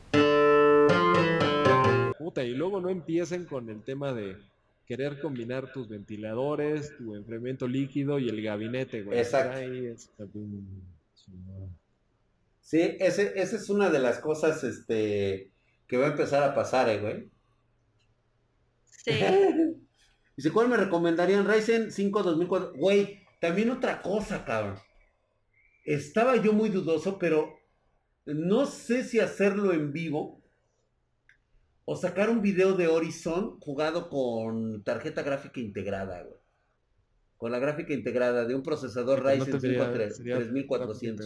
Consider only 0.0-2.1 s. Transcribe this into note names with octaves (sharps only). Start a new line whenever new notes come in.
D3
F3
E3
D3
C3
A#2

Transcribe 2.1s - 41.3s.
Puta, y luego no empiecen con el tema de querer combinar tus ventiladores, tu enfriamiento líquido y el gabinete, güey. Exacto. Ahí es- Sí, ese, esa es una de las cosas este, que va a empezar a pasar, eh, güey. Sí. Dice, ¿cuál me recomendarían? Ryzen 5 2004. Güey, también otra cosa, cabrón. Estaba yo muy dudoso, pero no sé si hacerlo en vivo o sacar un video de Horizon jugado con tarjeta gráfica integrada, güey. Con la gráfica integrada de un procesador No Ryzen 5 tre- sería 3400.